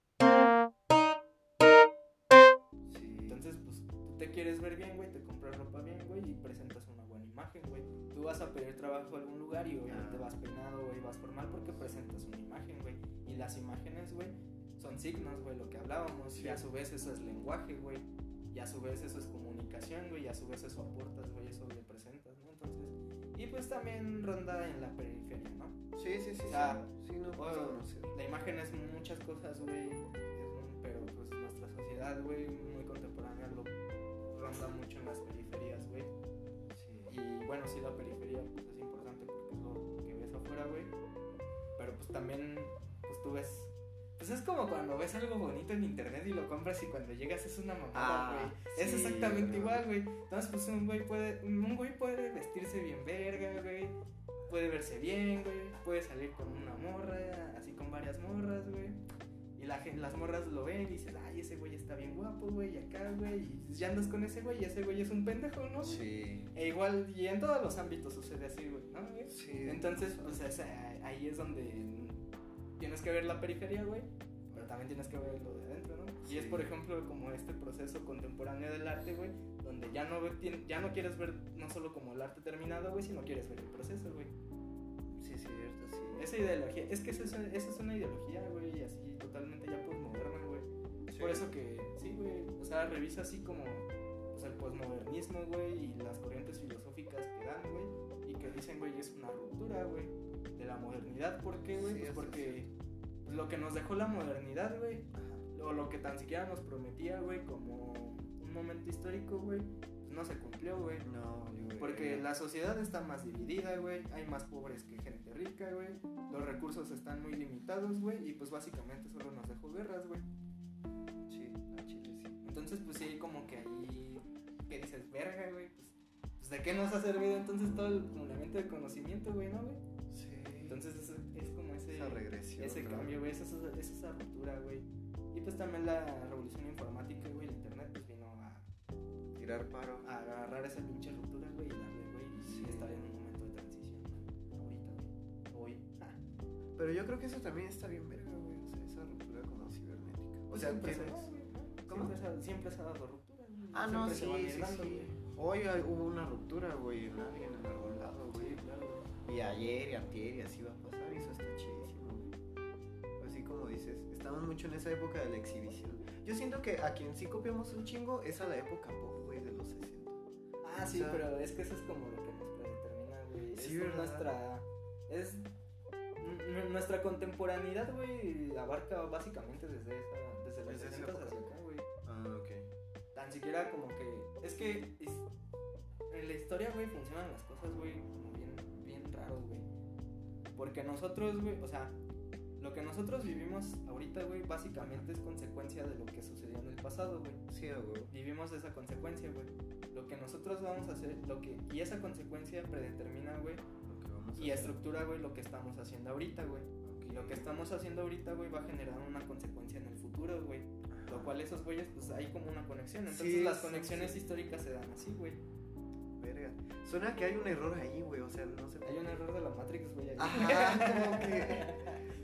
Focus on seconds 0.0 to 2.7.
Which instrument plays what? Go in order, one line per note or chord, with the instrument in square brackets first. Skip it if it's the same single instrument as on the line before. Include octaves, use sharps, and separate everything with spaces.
[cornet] A#3 [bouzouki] C4
[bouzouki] D#4
[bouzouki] D#4 [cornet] A#4
[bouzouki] C4 [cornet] C5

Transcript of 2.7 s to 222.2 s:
Sí. Entonces, pues tú te quieres ver bien, güey, te compras ropa bien, güey, y presentas una buena imagen, güey. Tú vas a pedir trabajo a algún lugar y obviamente Ah. vas peinado, güey, vas formal porque presentas una imagen, güey. Y las imágenes, güey, son signos, güey, lo que hablábamos. Sí. Y a su vez eso es lenguaje, güey. Y a su vez eso es comunicación, güey. Y a su vez eso aportas, güey, eso le presentas, ¿no? Entonces, y pues también ronda en la periferia, ¿no? Sí, sí, sí. O sea, sí, no puedo. La imagen es muchas cosas, güey, pero pues nuestra sociedad, güey, lo ronda mucho en las periferias, güey. Sí. Y bueno, sí, la periferia pues, es ruptura, güey. Pero pues también, pues tú ves. Pues es como cuando ves algo bonito en internet y lo compras y cuando llegas es una mamada, Ah, güey. es sí, exactamente güey. igual, güey. Entonces, pues un güey puede, un güey puede vestirse bien verga, güey. Puede verse bien, güey. Puede salir con una morra, así con varias morras, güey. La, las morras lo ven y dices, ay, ese güey está bien guapo, güey, y acá, güey. Y ya andas con ese güey y ese güey es un pendejo, ¿no? Sí. E igual, y en todos los ámbitos sucede así, güey, ¿no? güey? Sí. Entonces, pues es, ahí es donde tienes que ver la periferia, güey, pero también tienes que ver lo de adentro, ¿no? Y es, Sí. por ejemplo, como este proceso contemporáneo del arte, güey, donde ya no, ya no quieres ver no solo como el arte terminado, güey, sino quieres ver el proceso, güey. Sí, es cierto, sí. Esa ideología, es que eso es, eso es una ideología, güey, así totalmente ya postmoderna, güey. Es Sí. por eso que, sí, güey, o sea, revisa así como pues, el postmodernismo, güey, y las corrientes filosóficas que dan, güey, y que dicen, güey, es una ruptura, güey, de la modernidad. ¿Por qué, güey? Sí, pues porque pues, lo que nos dejó la modernidad, güey, o lo que tan siquiera nos prometía, güey, como un momento histórico, güey, no se cumplió, güey. No, creo Porque que- la sociedad está más dividida, güey. Hay más pobres que gente rica, güey. Los recursos están muy limitados, güey. Y pues básicamente solo nos dejó guerras, güey. Sí, a Chile sí. Entonces, pues sí, como que ahí. que dices, verga, güey? Pues, pues, de qué nos ha servido entonces todo el acumulamiento de conocimiento, güey, ¿no, güey? Sí. Entonces es, es como ese. Esa regresión, Ese ¿no? cambio, güey. Es, esa- es esa ruptura, güey. Y pues también la revolución informática, güey. El internet, pues Tirar paro. agarrar esa pinche ruptura, güey, y darle, güey, Sí. estar en un momento de transición, güey, ahorita, güey, hoy. Ah, Pero yo creo que eso también está bien verga, güey. O sea, esa ruptura como cibernética. O sea, siempre, se, ¿no? ¿Cómo? Siempre, se, siempre se ha dado ruptura, güey, Ah, no, sí, sí, sí. güey. Hoy hubo una ruptura, güey, en alguien en algún lado, güey. Sí, claro. Y ayer y antier y así va a pasar y eso está chidísimo, güey. Así como dices, estamos mucho en esa época de la exhibición. Yo siento que a quien sí copiamos un chingo es a la época pop, güey, de los 60. Ah, sí, sea- pero es que eso es como lo que nos predetermina, güey. Sí, es ¿verdad? nuestra. Es. Nuestra contemporaneidad, güey, abarca básicamente desde esa. Desde los Desde esa 60 época. hacia acá, güey. Ah, ok. Tan siquiera como que. Es que. es- en la historia, güey, funcionan las cosas, güey, como bien, bien raros, güey. Porque nosotros, güey, o sea, lo que nosotros vivimos ahorita, güey, básicamente es consecuencia de lo que sucedió en el pasado, güey. Sí, huevo. Vivimos esa consecuencia, güey. Lo que nosotros vamos a hacer, lo que. Y esa consecuencia predetermina, güey, Lo que vamos a y hacer. estructura, güey, lo que estamos haciendo ahorita, güey. Ok. Y lo que estamos haciendo ahorita, güey, va a generar una consecuencia en el futuro, güey. Lo cual esos güeyes, pues hay como una conexión. Entonces Sí, las sí, conexiones sí. históricas se dan así, güey. Verga. Suena que hay un error ahí, güey. O sea, no sé. Hay un error de la Matrix, güey. Ajá, como que.